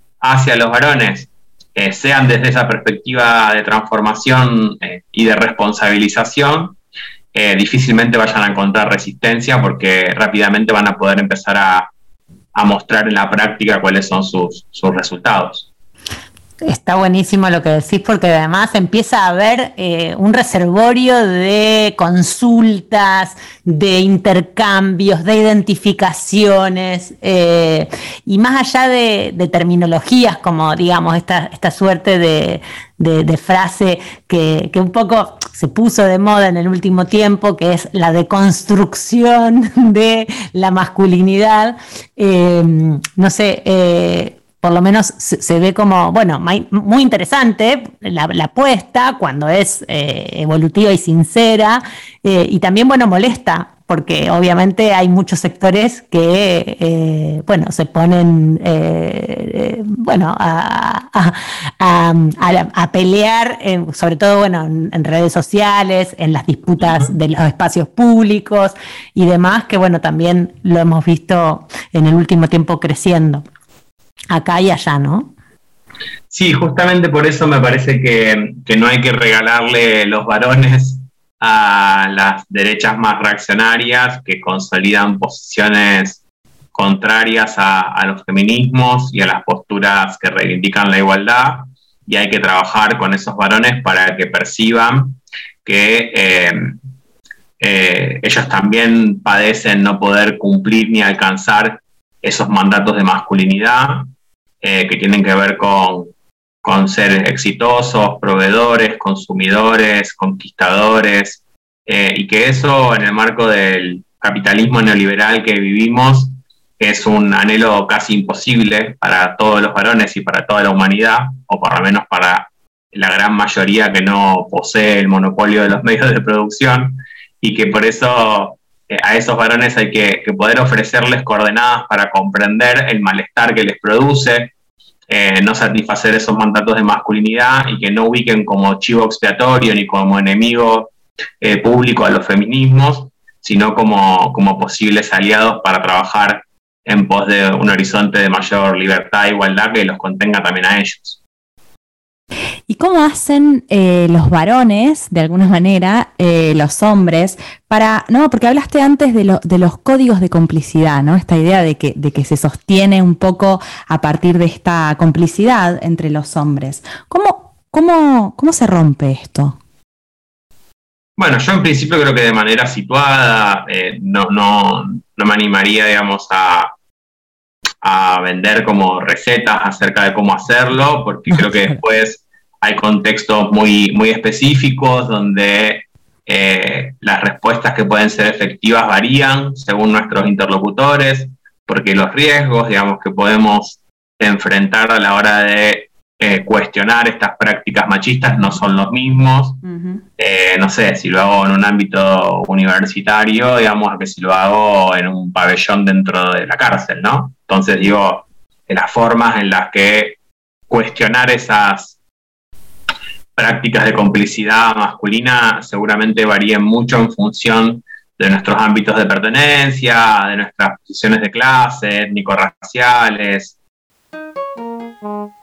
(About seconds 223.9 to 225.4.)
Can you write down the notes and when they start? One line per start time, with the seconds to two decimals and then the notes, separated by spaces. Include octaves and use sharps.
224.13 D#4
224.36 C#5
224.57 A#3 A#4
224.80 G#4
225.02 G#3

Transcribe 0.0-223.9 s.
hacia los varones eh, sean desde esa perspectiva de transformación eh, y de responsabilización, eh, difícilmente vayan a encontrar resistencia porque rápidamente van a poder empezar a, mostrar en la práctica cuáles son sus resultados. Está buenísimo lo que decís porque además empieza a haber eh, un reservorio de consultas, de intercambios, de identificaciones eh, y más allá de, terminologías como digamos esta, esta suerte de, de- frase que, que un poco se puso de moda en el último tiempo, que es la deconstrucción de la masculinidad. Eh, no sé, por lo menos se, ve como, bueno, muy interesante la, apuesta cuando es eh, evolutiva y sincera, eh, y también, bueno, molesta, porque obviamente hay muchos sectores que, eh, bueno, se ponen, bueno, a, a- a- pelear, sobre todo, bueno, en, en redes sociales, en las disputas de los espacios públicos y demás, que, bueno, también lo hemos visto en el último tiempo creciendo acá y allá, ¿no? Sí, justamente por eso me parece que, no hay que regalarle los varones a las derechas más reaccionarias que consolidan posiciones contrarias a, a los feminismos y a las posturas que reivindican la igualdad y hay que trabajar con esos varones para que perciban que eh, eh, ellos también padecen no poder cumplir ni alcanzar esos mandatos de masculinidad eh, que tienen que ver con, con ser exitosos, proveedores, consumidores, conquistadores, eh, y que eso en el marco del capitalismo neoliberal que vivimos es un anhelo casi imposible para todos los varones y para toda la humanidad, o por lo menos para la gran mayoría que no posee el monopolio de los medios de producción, y que por eso a esos varones hay que, que poder ofrecerles coordenadas para comprender el malestar que les produce, eh, no satisfacer esos mandatos de masculinidad y que no ubiquen como chivo expiatorio ni como enemigo eh, público a los feminismos, sino como, como posibles aliados para trabajar en pos de un horizonte de mayor libertad e igualdad que los contenga también a ellos. ¿Y cómo hacen eh, los varones, de alguna manera, eh, los hombres, para, no, porque hablaste antes de, lo- de los códigos de complicidad, ¿no? Esta idea de que, de que se sostiene un poco a partir de esta complicidad entre los hombres. ¿Cómo, cómo, cómo se rompe esto? Bueno, yo en principio creo que de manera situada, eh, no, no, no me animaría, digamos, a, a vender como recetas acerca de cómo hacerlo, porque creo que después hay contextos muy, muy específicos donde eh, las respuestas que pueden ser efectivas varían según nuestros interlocutores, porque los riesgos, digamos, que podemos enfrentar a la hora de eh, cuestionar estas prácticas machistas no son los mismos eh, no sé, si lo hago en un ámbito universitario, digamos, que si lo hago en un pabellón dentro de la cárcel, ¿no? Entonces, digo, las formas en las que cuestionar esas prácticas de complicidad masculina seguramente varían mucho en función de nuestros ámbitos de pertenencia, de nuestras posiciones de clase, étnico-raciales,